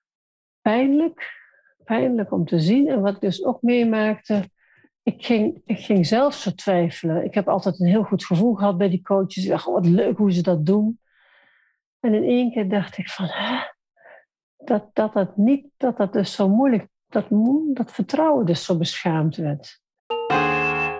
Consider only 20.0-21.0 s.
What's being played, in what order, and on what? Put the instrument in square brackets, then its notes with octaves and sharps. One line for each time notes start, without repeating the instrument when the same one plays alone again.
[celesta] A#4 A5 F7
[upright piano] D#2 [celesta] D4 A4 [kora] G#4 C5 F#5 [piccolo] E7